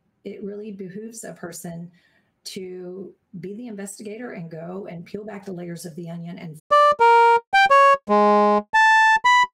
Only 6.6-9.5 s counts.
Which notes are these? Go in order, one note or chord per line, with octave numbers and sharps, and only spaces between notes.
D5
A#4
G5
C#5
G#3
A5
B5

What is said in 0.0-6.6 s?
it really behooves a person to be the investigator and go and peel back the layers of the onion and